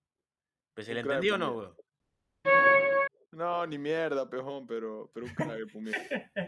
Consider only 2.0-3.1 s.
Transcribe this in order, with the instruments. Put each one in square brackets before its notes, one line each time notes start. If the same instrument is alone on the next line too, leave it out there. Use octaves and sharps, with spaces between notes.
[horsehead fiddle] C#5